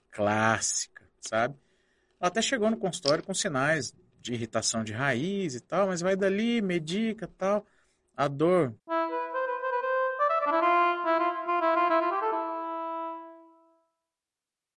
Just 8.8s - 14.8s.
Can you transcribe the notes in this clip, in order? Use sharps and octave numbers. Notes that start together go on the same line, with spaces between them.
E4
B4
C5
B4
C5
B4
C5
D5
E5
D5
D4
E4
F4
E4
F4
F4
E4
F4
E4
F4
G4
A4
E4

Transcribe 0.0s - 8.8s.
clássica, sabe? Ela até chegou no consultório com sinais de irritação de raiz e tal, mas vai dali, medica e tal. A dor